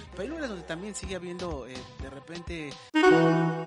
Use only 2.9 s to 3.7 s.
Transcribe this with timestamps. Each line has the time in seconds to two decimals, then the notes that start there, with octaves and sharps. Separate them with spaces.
2.95 D#4
3.03 F#4
3.10 E3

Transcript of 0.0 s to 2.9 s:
pero hay lugares donde también sigue habiendo, eh, de repente